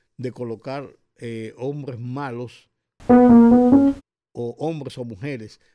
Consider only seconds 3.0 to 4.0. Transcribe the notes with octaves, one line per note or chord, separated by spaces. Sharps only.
B3
A#3
B3
C#4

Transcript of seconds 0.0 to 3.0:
de colocar eh, hombres malos